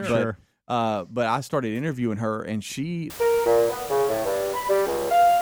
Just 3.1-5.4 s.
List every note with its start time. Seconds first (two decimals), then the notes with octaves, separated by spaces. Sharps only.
3.20 A#4
3.46 A#2
3.69 B3
3.90 C#3
4.09 A2
4.25 G2
4.54 B5
4.69 G3
4.87 C#2
5.10 F5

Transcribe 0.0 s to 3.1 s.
But, Sure. Uh, but I started interviewing her, and she.